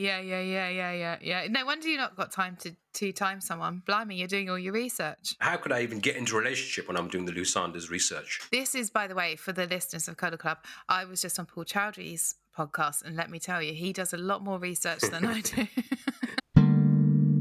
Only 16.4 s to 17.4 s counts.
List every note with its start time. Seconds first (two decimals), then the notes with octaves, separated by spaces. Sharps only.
16.56 D3 G3 A3 A#3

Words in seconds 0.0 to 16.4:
Yeah. Yeah. Yeah. Yeah. Yeah. Yeah. No wonder you've not got time to to time someone. Blimey, you're doing all your research. How could I even get into a relationship when I'm doing the Lou Sanders research? This is, by the way, for the listeners of Cuddle Club. I was just on Paul Chowdhury's podcast, and let me tell you, he does a lot more research than I do.